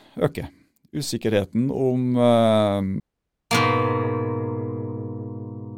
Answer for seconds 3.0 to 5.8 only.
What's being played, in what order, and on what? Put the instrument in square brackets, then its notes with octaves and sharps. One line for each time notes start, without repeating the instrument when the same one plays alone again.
[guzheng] G#2 B2 A#3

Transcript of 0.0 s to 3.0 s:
øker. Usikkerheten om